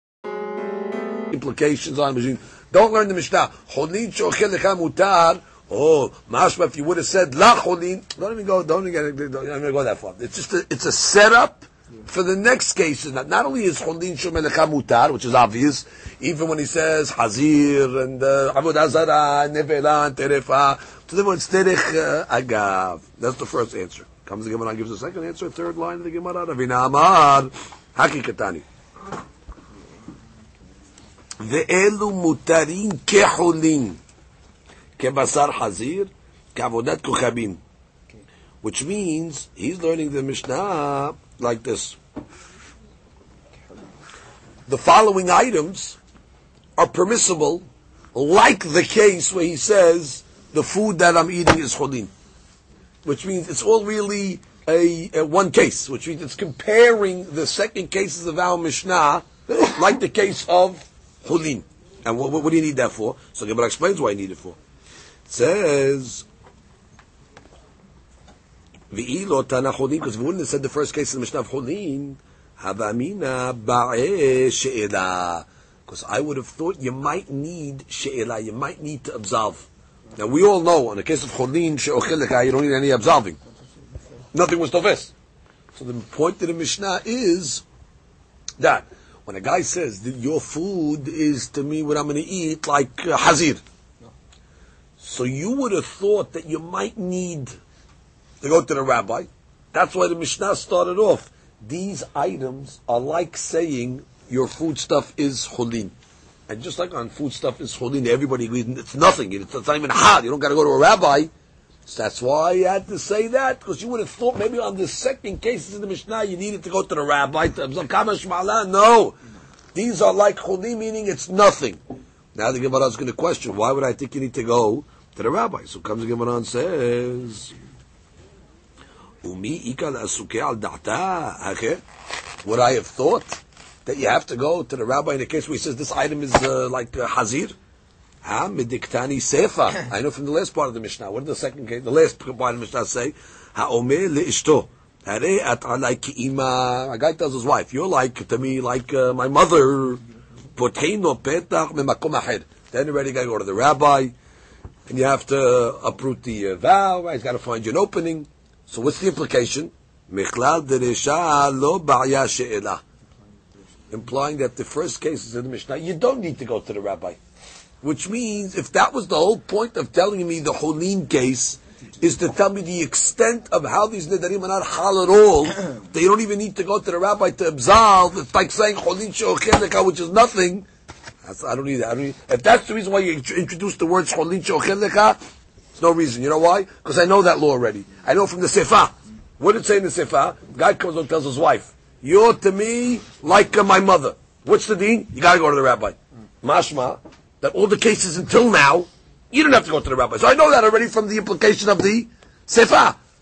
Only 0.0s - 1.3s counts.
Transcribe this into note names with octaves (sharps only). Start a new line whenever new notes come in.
F#3 G#3
G3 A3
A3 B3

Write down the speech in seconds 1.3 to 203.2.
implications on the Mishnah. Don't learn the Mishnah. חולין שאוכל לך מותר, Oh, mashma, if you would have said lacholin, don't even go, don't even, get, don't even go that far. It's just a, it's a setup for the next case. Not, not only is cholin shumelecha mutar, which is obvious, even when he says hazir and avod uh, nevela, terefa, to them it's derech agav. That's the first answer. Comes the Gemara, gives a second answer, third line of the Gemara, Ravina Amar, Haki Katani. elu mutarin כחולין. כבשר חזיר, כעבודת כוכבים. Which means, he's learning the Mishnah like this. The following items are permissible, like the case where he says, the food that I'm eating is cholin. Which means it's all really a, a, one case, which means it's comparing the second cases of our Mishnah, like the case of cholin. And what, what, do you need that for? So Gemara explains why you need it for says V'ilo tana cholin, because we wouldn't have said the first case in the Mishnah of cholin, havamina ba'e she'ela. Because I would have thought you might need she'ela, you might need to absolve. Now we all know, in the case of cholin she'ocheleka, you don't need any absolving. Nothing was tofes. So the point of the Mishnah is that when a guy says that your food is to me what I'm going to eat, like uh, hazir, so you would have thought that you might need to go to the rabbi. That's why the Mishnah started off. These items are like saying your food stuff is chulin. And just like on food stuff is chulin, everybody agrees it's nothing. It's, not even hot. You don't got to go to a rabbi. So that's why you had to say that, because you would have thought maybe on the second cases in the Mishnah you needed to go to the rabbi to No. These are like chulin, meaning it's nothing. Now the Gemara is going to question, why would I think you need to go to the rabbi? So comes the Gemara and says, Umi ikal al da'ta, I have thought that you have to go to the rabbi in the case where he says this item is uh, like uh, hazir? Ha mediktani sefa. I know from the last part of the Mishnah. What did the second case, the last part of the Mishnah say? Ha omer leishto. Hare at alai ima. A guy tells his wife, "You're like to me like uh, my mother." Poteno petach memakom ahed. Then already got to go to the rabbi, and you have to uproot the uh, vow. Right? He's got to find you an opening. So what's the implication? Implying that the first cases in the Mishnah, you don't need to go to the rabbi. Which means, if that was the whole point of telling me the Holin case, is to tell me the extent of how these Nidarim are not hal at all, they don't even need to go to the rabbi to absolve. It's like saying Holin She'ocheleka, which is nothing. That's, I don't need that. I don't need, if that's the reason why you introduced the words Holin She'ocheleka, there's no reason. You know why? Because I know that law already. I know from the Sefa. What did it say in the Sefa? Guy comes and tells his wife, you're to me like my mother. What's the deen? You gotta go to the rabbi. Mashma, that all the cases until now, you don't have to go to the rabbi. So I know that already from the implication of the Sefa.